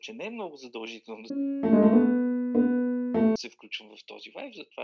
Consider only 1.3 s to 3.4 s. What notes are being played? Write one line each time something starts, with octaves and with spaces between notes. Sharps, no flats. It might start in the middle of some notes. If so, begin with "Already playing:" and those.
Already playing: C#4
A3
G#3
A3
B3
B3
A3